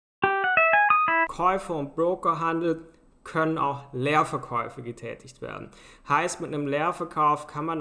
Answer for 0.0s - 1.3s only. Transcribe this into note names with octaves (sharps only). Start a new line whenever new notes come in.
G4
F#5
E5
G#5
D#6
E4